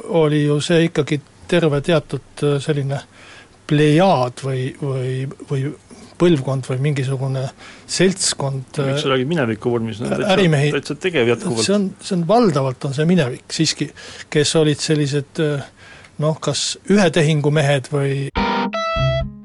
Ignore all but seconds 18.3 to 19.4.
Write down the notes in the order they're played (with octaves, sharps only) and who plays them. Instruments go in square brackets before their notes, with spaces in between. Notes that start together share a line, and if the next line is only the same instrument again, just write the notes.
[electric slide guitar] G3 B3 A#4 [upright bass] G#3
[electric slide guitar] E5
[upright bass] C#2 C3
G#3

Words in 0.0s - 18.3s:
oli ju see ikkagi terve teatud äh, selline plejaad või, või, või põlvkond või mingisugune seltskond miks sa räägid mineviku vormis, no ärimehi, täitsa tegev jätkuvalt? see on, see on valdavalt, on see minevik siiski, kes olid sellised noh, kas ühe tehingu mehed või,